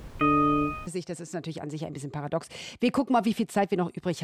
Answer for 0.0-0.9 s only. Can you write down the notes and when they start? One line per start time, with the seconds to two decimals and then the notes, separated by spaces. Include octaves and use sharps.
0.21 D3 D#5